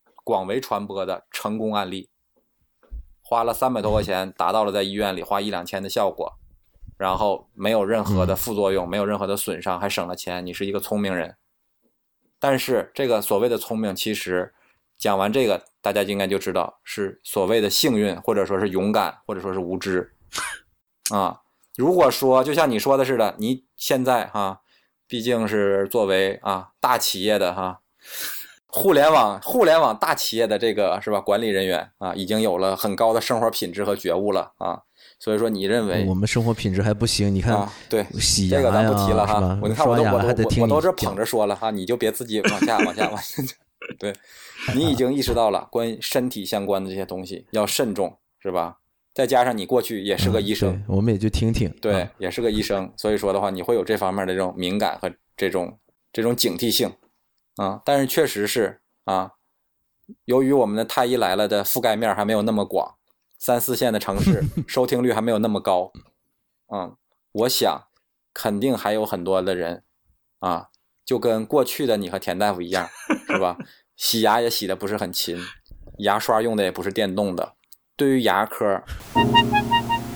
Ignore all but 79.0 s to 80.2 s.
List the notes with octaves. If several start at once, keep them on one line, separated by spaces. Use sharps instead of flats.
C2 A#2 G#3 A#5
A#5
G#5
A#5
A#5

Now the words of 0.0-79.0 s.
广为传播的成功案例。花了三百多块钱，达到了在医院里花一两千的效果，然后没有任何的副作用，没有任何的损伤，还省了钱，你是一个聪明人。但是这个所谓的聪明，其实讲完这个，大家应该就知道是所谓的幸运，或者说是勇敢，或者说是无知啊。如果说就像你说的似的，你现在哈，毕竟是作为啊大企业的哈，互联网互联网大企业的这个是吧管理人员啊，已经有了很高的生活品质和觉悟了啊。所以说，你认为我们生活品质还不行？你看啊，对，洗牙这个咱不提了哈。我你看我都我都我都是捧着说了哈，你就别自己往下往下往下。对，你已经意识到了关于身体相关的这些东西要慎重，是吧？再加上你过去也是个医生，嗯我们也就听听。对，啊也是个医生，所以说的话，你会有这方面的这种敏感和这种这种警惕性啊。但是确实是啊，由于我们的太医来了的覆盖面还没有那么广，三四线的城市 收听率还没有那么高，嗯，我想肯定还有很多的人啊，就跟过去的你和田大夫一样，是吧？洗牙也洗的不是很勤，牙刷用的也不是电动的，对于牙科